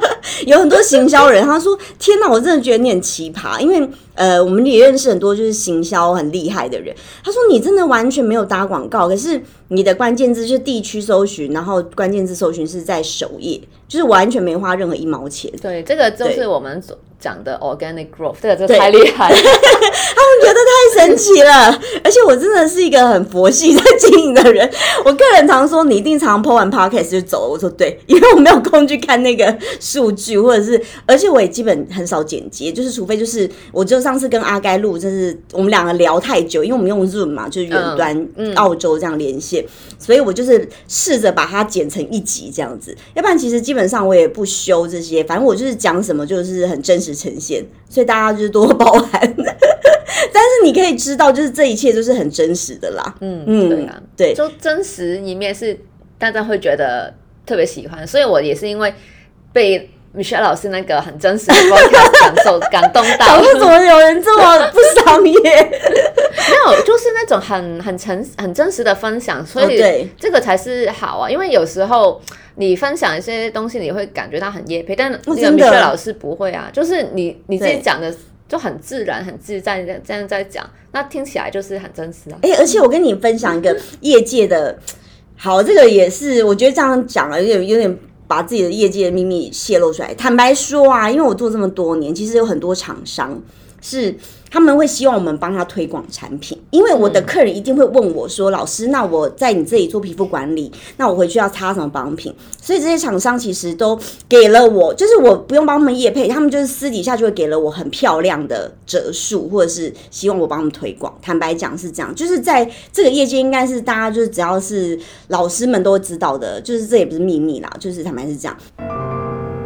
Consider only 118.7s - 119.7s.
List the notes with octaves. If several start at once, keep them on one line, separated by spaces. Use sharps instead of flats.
F#1 E5
D6
C3
C6
F#1 D6
E2